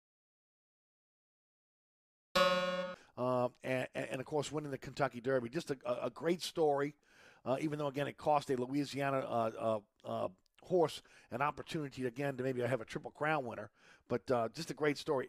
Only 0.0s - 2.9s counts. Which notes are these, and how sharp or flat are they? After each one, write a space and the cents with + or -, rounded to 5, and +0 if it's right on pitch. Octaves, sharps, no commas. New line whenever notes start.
F#3 -40 C#5 +20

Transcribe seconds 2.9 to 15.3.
uh, and, and, of course winning the Kentucky Derby. Just a, a great story, uh, even though again it cost a Louisiana uh, uh, uh, horse an opportunity again to maybe have a triple crown winner. But uh, just a great story.